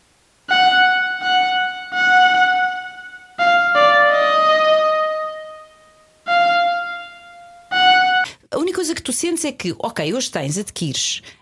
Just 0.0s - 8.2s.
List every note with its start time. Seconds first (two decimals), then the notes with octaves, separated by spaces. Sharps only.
0.50 F#5
1.22 F#5
1.94 F#5
3.39 F5
3.75 D5
4.11 D#5
6.28 F5
7.73 F#5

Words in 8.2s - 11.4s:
A única coisa que tu sentes é que, ok, hoje tens, adquires,